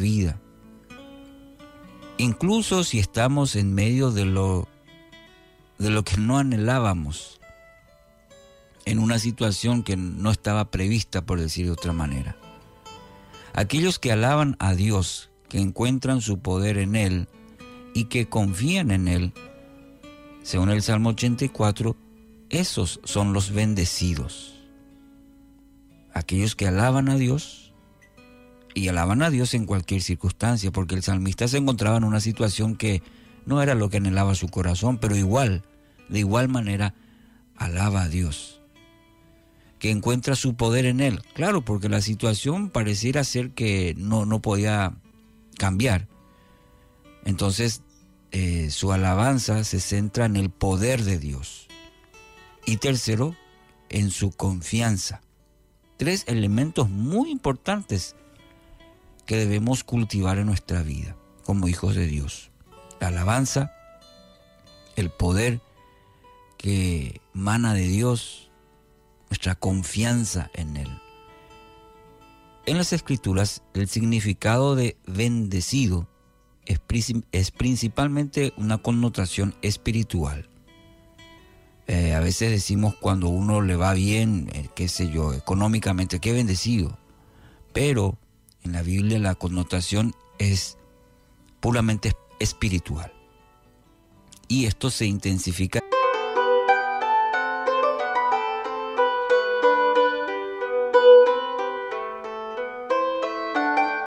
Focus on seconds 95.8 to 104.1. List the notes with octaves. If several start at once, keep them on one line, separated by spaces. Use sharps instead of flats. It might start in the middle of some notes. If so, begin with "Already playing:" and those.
Already playing: G4
C5
B3
A4
G4 B4
B3 G5
A4 A5
C4 F#5
A4 C5
D5
B3 F#5
B5
A4 G5
C4 A4
G4 B4
A3 B4
D4 B4
D4 B4
G4
B3
A4 B4
C4 B4
G4
A3
A4
B3
E4 C5
A3 E5
D4 F#5
G5
D4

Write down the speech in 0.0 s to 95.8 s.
vida. Incluso si estamos en medio de lo, de lo que no anhelábamos, en una situación que no estaba prevista, por decir de otra manera. Aquellos que alaban a Dios, que encuentran su poder en Él y que confían en Él, según el Salmo 84, esos son los bendecidos. Aquellos que alaban a Dios y alaban a Dios en cualquier circunstancia, porque el salmista se encontraba en una situación que no era lo que anhelaba su corazón, pero igual, de igual manera, alaba a Dios, que encuentra su poder en él. Claro, porque la situación pareciera ser que no, no podía cambiar. Entonces, eh, su alabanza se centra en el poder de Dios. Y tercero, en su confianza. Tres elementos muy importantes que debemos cultivar en nuestra vida como hijos de Dios. La alabanza, el poder que mana de Dios, nuestra confianza en Él. En las escrituras el significado de bendecido es, es principalmente una connotación espiritual. Eh, a veces decimos cuando uno le va bien, eh, qué sé yo, económicamente, qué bendecido. Pero en la Biblia la connotación es puramente espiritual. Y esto se intensifica